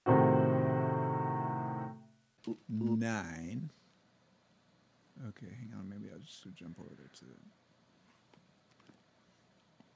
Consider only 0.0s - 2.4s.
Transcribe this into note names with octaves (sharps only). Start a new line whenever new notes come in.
A2 C3 D#3 C4 F#4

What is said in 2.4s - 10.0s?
nine. Okay, hang on. Maybe I'll just jump over there to.